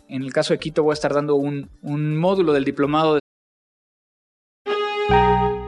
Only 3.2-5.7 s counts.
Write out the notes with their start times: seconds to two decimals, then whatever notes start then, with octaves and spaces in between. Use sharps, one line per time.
4.68 G#4
5.09 B1 G5 A#5